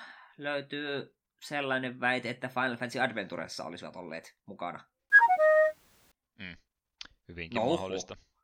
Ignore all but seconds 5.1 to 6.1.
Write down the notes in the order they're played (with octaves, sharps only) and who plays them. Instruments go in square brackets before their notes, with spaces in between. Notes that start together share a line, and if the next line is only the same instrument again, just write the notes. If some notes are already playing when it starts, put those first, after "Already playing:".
[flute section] G#6
A#5
F#5
D#5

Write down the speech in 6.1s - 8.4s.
Mm. Hyvinkin no, mahdollista.